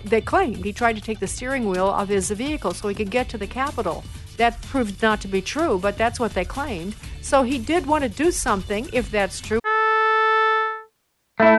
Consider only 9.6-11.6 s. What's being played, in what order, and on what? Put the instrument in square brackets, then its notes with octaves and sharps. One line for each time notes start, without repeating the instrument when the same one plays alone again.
[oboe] A4
[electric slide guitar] A3 E4